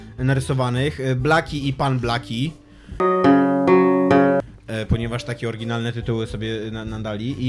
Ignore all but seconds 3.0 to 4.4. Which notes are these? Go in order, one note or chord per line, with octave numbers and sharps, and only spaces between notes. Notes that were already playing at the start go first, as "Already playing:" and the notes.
Already playing: F#3 D#5
C#3
F#3
C#3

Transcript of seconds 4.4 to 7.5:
Ponieważ takie oryginalne tytuły sobie na, nadali.